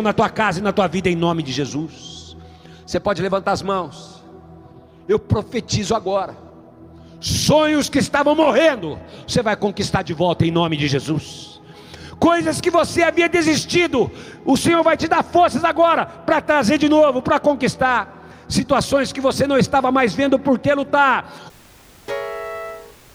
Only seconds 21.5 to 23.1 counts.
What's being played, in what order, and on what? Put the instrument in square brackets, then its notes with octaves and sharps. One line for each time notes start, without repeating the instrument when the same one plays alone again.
[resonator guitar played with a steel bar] G#4 A#4 C#5 [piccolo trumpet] E5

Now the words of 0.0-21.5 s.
na tua casa e na tua vida, em nome de Jesus. Você pode levantar as mãos. Eu profetizo agora. Sonhos que estavam morrendo, você vai conquistar de volta em nome de Jesus. Coisas que você havia desistido, o Senhor vai te dar forças agora para trazer de novo, para conquistar situações que você não estava mais vendo por que lutar.